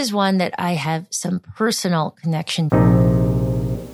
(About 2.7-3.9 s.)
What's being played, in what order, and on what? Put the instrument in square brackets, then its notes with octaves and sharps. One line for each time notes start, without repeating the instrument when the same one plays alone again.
[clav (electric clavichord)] A#1 C3 D#4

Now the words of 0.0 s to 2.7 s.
is one that I have some personal connection